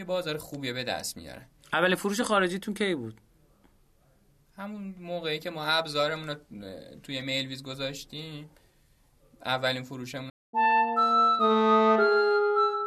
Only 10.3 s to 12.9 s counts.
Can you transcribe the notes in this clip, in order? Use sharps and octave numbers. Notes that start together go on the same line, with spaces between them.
A#3 A5
E6
A3 D#6
G#4 F6
E6